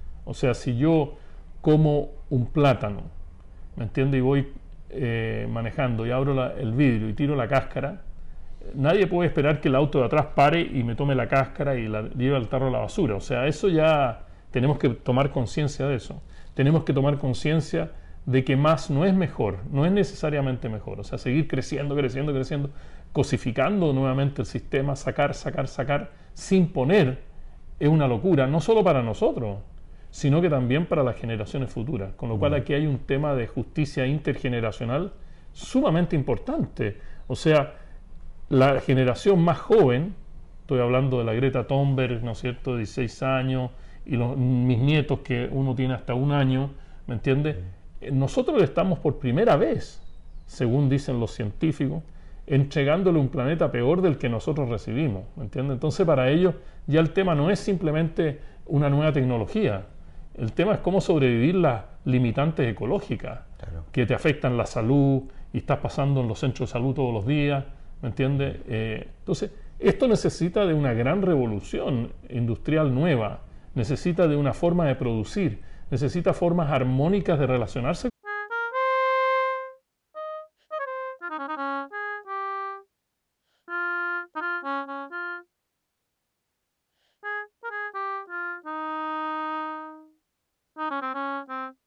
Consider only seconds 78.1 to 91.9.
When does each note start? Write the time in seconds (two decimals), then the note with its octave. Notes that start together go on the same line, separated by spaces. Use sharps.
78.26 G#4
78.51 A#4
78.74 C5
80.16 D#5
80.72 D#5
80.80 C#5
80.86 C5
81.22 F4
81.30 D#4
81.39 C#4
81.48 D#4
81.57 C#4
81.93 G#4
82.28 G4
83.70 F4
84.36 D#4
84.41 F4
84.64 C#4
84.88 C#4
85.11 F4
87.24 G#4
87.64 A#4
87.71 G#4
87.95 G4
88.30 F4
88.66 D#4
90.78 D#4
90.91 C#4
91.02 C4
91.14 C#4
91.50 C4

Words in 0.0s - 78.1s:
O sea, si yo como un plátano ¿me entiendes? Y voy eh, manejando y abro el vidrio y tiro la cáscara, nadie puede esperar que el auto de atrás pare y me tome la cáscara y la lleve al tarro a la basura. O sea, eso ya tenemos que tomar conciencia de eso. Tenemos que tomar conciencia de que más no es mejor, no es necesariamente mejor. O sea, seguir creciendo, creciendo, creciendo, cosificando nuevamente el sistema, sacar, sacar, sacar, sin poner, es una locura, no solo para nosotros, sino que también para las generaciones futuras. Con lo cual aquí hay un tema de justicia intergeneracional sumamente importante. O sea, la generación más joven, estoy hablando de la Greta Thunberg, ¿no es cierto?, de 16 años, y los, mis nietos que uno tiene hasta un año, ¿me entiendes? Nosotros estamos por primera vez, según dicen los científicos, entregándole un planeta peor del que nosotros recibimos, ¿me entiendes? Entonces para ellos ya el tema no es simplemente una nueva tecnología, el tema es cómo sobrevivir las limitantes ecológicas que te afectan la salud y estás pasando en los centros de salud todos los días, ¿me entiendes? Eh, entonces, esto necesita de una gran revolución industrial nueva, necesita de una forma de producir, necesita formas armónicas de relacionarse